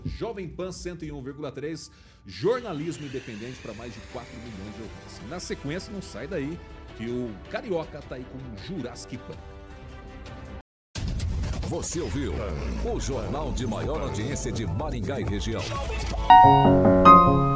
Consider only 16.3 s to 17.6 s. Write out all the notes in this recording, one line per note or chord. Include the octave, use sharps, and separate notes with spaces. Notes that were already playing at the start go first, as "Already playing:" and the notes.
Already playing: F#5 A#5
C#3
F#2
F#2
F3 C6 D#6
C#3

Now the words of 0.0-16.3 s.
Jovem Pan 101,3, jornalismo independente para mais de 4 milhões de ouvintes. Na sequência, não sai daí, que o Carioca tá aí com Jurassic Pan. Você ouviu o jornal de maior audiência de Maringá e região.